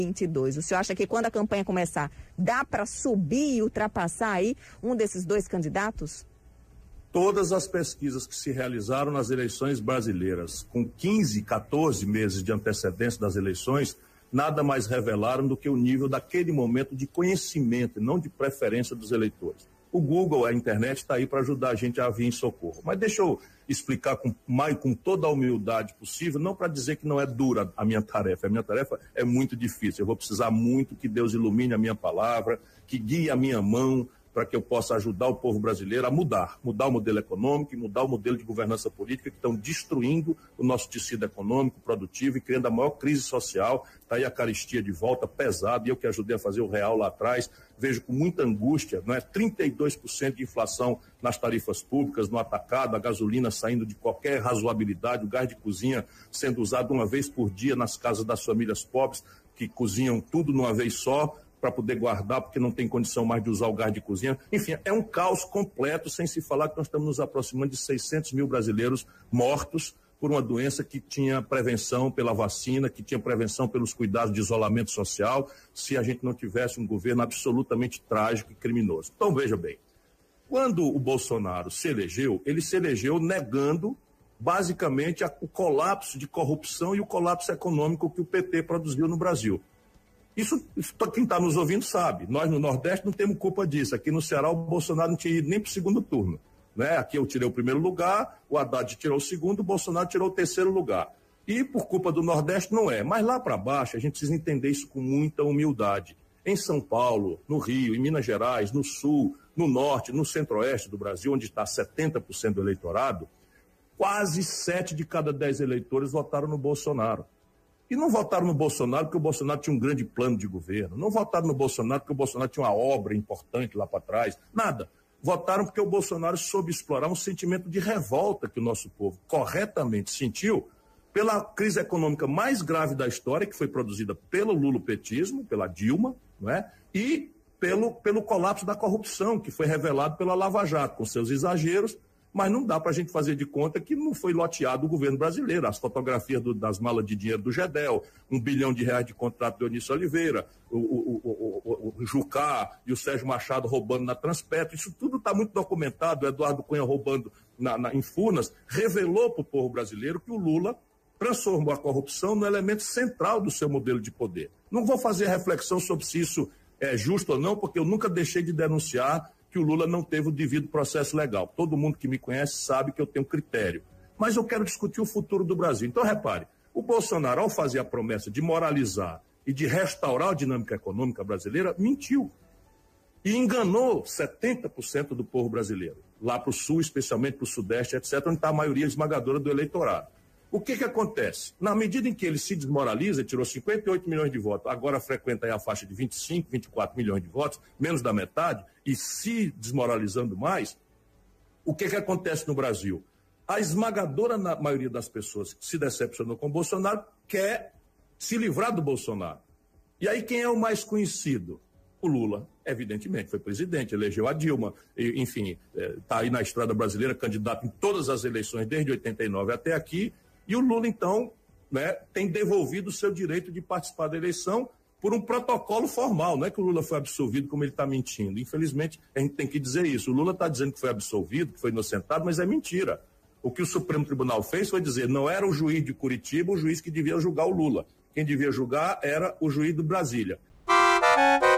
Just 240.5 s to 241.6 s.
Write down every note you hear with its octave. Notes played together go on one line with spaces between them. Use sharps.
F4 G4 B5 C6 D6 E6
B4 D#5 F5 A5 D6 E6
C#4 F#5 G#5 A5
F#4 B4 C5 D#5 F#5 G5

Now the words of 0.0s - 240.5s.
O senhor acha que quando a campanha começar, dá para subir e ultrapassar aí um desses dois candidatos? Todas as pesquisas que se realizaram nas eleições brasileiras, com 15, 14 meses de antecedência das eleições, nada mais revelaram do que o nível daquele momento de conhecimento, não de preferência dos eleitores. O Google, a internet, está aí para ajudar a gente a vir em socorro. Mas deixa eu explicar com, mais, com toda a humildade possível, não para dizer que não é dura a minha tarefa. A minha tarefa é muito difícil. Eu vou precisar muito que Deus ilumine a minha palavra, que guie a minha mão, para que eu possa ajudar o povo brasileiro a mudar, mudar o modelo econômico e mudar o modelo de governança política que estão destruindo o nosso tecido econômico, produtivo e criando a maior crise social. Está aí a caristia de volta pesada, e eu que ajudei a fazer o real lá atrás, vejo com muita angústia, não é? 32% de inflação nas tarifas públicas, no atacado, a gasolina saindo de qualquer razoabilidade, o gás de cozinha sendo usado uma vez por dia nas casas das famílias pobres, que cozinham tudo numa vez só, para poder guardar, porque não tem condição mais de usar o gás de cozinha. Enfim, é um caos completo, sem se falar que nós estamos nos aproximando de 600 mil brasileiros mortos por uma doença que tinha prevenção pela vacina, que tinha prevenção pelos cuidados de isolamento social, se a gente não tivesse um governo absolutamente trágico e criminoso. Então, veja bem, quando o Bolsonaro se elegeu, ele se elegeu negando basicamente o colapso de corrupção e o colapso econômico que o PT produziu no Brasil. Isso, isso quem está nos ouvindo sabe. Nós no Nordeste não temos culpa disso. Aqui no Ceará o Bolsonaro não tinha ido nem para o segundo turno. Né? Aqui eu tirei o primeiro lugar, o Haddad tirou o segundo, o Bolsonaro tirou o terceiro lugar. E por culpa do Nordeste não é. Mas lá para baixo a gente precisa entender isso com muita humildade. Em São Paulo, no Rio, em Minas Gerais, no Sul, no Norte, no Centro-Oeste do Brasil, onde está 70% do eleitorado, quase sete de cada dez eleitores votaram no Bolsonaro. E não votaram no Bolsonaro porque o Bolsonaro tinha um grande plano de governo. Não votaram no Bolsonaro porque o Bolsonaro tinha uma obra importante lá para trás. Nada. Votaram porque o Bolsonaro soube explorar um sentimento de revolta que o nosso povo corretamente sentiu pela crise econômica mais grave da história, que foi produzida pelo lulopetismo, pela Dilma, não é? e pelo, pelo colapso da corrupção, que foi revelado pela Lava Jato, com seus exageros, mas não dá para a gente fazer de conta que não foi loteado o governo brasileiro. As fotografias do, das malas de dinheiro do Gedel, um bilhão de reais de contrato do Eunício Oliveira, o, o, o, o, Jucá e o Sérgio Machado roubando na Transpetro, isso tudo está muito documentado. O Eduardo Cunha roubando na, na, em Furnas revelou para o povo brasileiro que o Lula transformou a corrupção no elemento central do seu modelo de poder. Não vou fazer reflexão sobre se isso é justo ou não, porque eu nunca deixei de denunciar que o Lula não teve o devido processo legal. Todo mundo que me conhece sabe que eu tenho critério. Mas eu quero discutir o futuro do Brasil. Então, repare, o Bolsonaro, ao fazer a promessa de moralizar e de restaurar a dinâmica econômica brasileira, mentiu. E enganou 70% do povo brasileiro, lá para o sul, especialmente para o sudeste, etc., onde está a maioria esmagadora do eleitorado. O que, que acontece? Na medida em que ele se desmoraliza, tirou 58 milhões de votos, agora frequenta a faixa de 25, 24 milhões de votos, menos da metade, e se desmoralizando mais, o que, que acontece no Brasil? A esmagadora maioria das pessoas que se decepcionou com o Bolsonaro quer se livrar do Bolsonaro. E aí quem é o mais conhecido? O Lula, evidentemente, foi presidente, elegeu a Dilma, enfim, está é, aí na estrada brasileira, candidato em todas as eleições desde 89 até aqui, e o Lula, então, né, tem devolvido o seu direito de participar da eleição por um protocolo formal. Não é que o Lula foi absolvido como ele está mentindo. Infelizmente, a gente tem que dizer isso. O Lula está dizendo que foi absolvido, que foi inocentado, mas é mentira. O que o Supremo Tribunal fez foi dizer não era o juiz de Curitiba o juiz que devia julgar o Lula. Quem devia julgar era o juiz do Brasília.